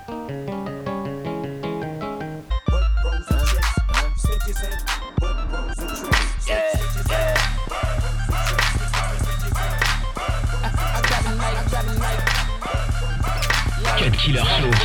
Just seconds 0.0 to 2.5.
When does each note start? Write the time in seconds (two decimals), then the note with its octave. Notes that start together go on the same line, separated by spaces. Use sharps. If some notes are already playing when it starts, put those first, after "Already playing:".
Already playing: G5
0.08 A#3 D#4
0.29 C#3
0.48 G3 C#4
0.66 C#3 D#5
0.86 G3 C#4 C#5
1.05 C#3
1.25 E3 G#3 C#4
1.44 C#3
1.63 E3 G#3 C#4
1.82 D#3 G5
2.01 G#3 C#4 E5
2.20 D#3 G5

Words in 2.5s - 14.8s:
but pros and tricks. Snitches ain't but pros and tricks. Killer Show.